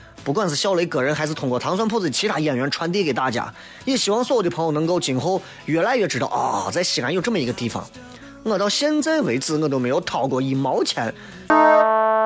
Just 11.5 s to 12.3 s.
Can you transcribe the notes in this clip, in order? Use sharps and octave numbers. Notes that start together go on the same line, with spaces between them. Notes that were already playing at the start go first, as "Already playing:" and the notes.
Already playing: A3 D#4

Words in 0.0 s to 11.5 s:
不管是小雷个人还是通过糖蒜铺子其他演员传递给大家。也希望所有的朋友能够今后越来越知道啊，在西安有这么一个地方。我到现在为止我都没有掏过一毛钱